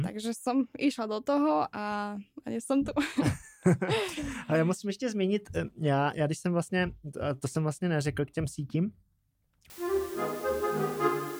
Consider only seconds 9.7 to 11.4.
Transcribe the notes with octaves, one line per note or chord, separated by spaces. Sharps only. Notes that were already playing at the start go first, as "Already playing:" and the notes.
F4
D#2 G4
D#3 G#3 B3 F4 G#4
D#2 G#4 C5
F4 G#4
D#3 G#3 B3
G4
D3 F4 G#4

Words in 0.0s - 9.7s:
Takže som išla do toho a, a nie som tu. Ale já musím ještě zmínit, eh, já, já když jsem vlastně, to jsem vlastně neřekl k těm sítím,